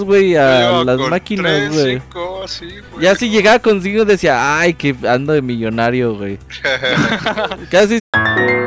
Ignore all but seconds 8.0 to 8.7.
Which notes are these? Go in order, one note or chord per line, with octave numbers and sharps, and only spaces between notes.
A2 G#6
A6
F#3 B3 A#6
C7